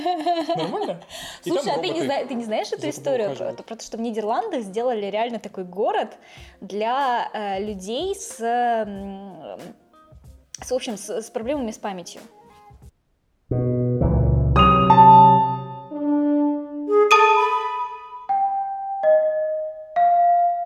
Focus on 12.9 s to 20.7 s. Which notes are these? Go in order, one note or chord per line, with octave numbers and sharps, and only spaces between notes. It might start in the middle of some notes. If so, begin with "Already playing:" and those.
B2
C#2 A#2 E3
C3 F#3 D#6 F7
A5
D4
G#4
A4 A5 D#6 D#7
B5
G5
D#5
F5